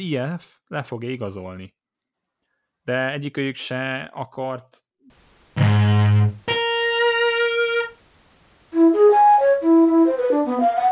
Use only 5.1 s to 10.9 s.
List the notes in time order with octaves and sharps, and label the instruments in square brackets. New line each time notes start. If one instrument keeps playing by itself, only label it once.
[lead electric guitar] C#2 G#2
A#4
[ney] E4
G#4
G#5
C#5
E4
E4
C5
B4
D4
B3
F5
F#5